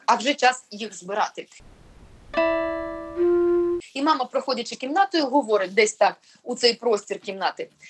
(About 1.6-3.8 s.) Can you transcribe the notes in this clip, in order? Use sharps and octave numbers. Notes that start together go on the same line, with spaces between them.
E4 D5
F4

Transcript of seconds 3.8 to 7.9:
І мама, проходячи кімнатою, говорить десь так у цей простір кімнати.